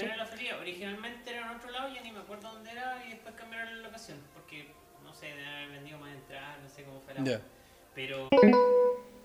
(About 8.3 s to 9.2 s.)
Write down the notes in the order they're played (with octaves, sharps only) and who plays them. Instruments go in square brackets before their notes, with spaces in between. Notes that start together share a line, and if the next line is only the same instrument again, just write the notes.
[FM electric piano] C#4
B4
G#3
B3
B4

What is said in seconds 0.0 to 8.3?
Bicentenario de la feria. Originalmente era en otro lado, ya ni me acuerdo dónde era, y después cambiaron la locación. Porque, no sé, deben haber vendido más entradas, no sé cómo fue la Ya. Pero.